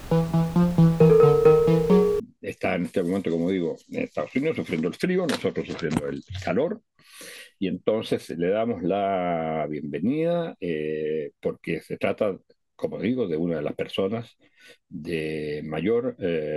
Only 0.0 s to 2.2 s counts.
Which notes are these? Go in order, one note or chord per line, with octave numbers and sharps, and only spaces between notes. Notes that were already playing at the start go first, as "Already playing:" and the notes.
E3
E3
F3
E3
E3 A#4
A4
D3 A#4
D#3 A#4
E3
F#3 G#4